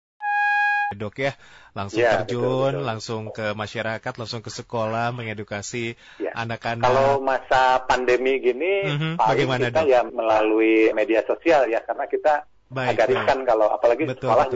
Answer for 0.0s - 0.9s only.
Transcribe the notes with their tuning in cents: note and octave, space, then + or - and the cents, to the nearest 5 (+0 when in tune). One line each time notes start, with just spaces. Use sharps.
G#5 -15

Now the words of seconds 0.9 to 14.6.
ya, dok ya. Langsung Ya, terjun, betul, betul. langsung ke masyarakat, langsung ke sekolah mengedukasi Ya. anak-anak. Kalau masa pandemi gini, Mhm, paling bagaimana, kita Dok? ya melalui media sosial ya, karena kita Baik, agak kalau apalagi Betul, sekolah betul.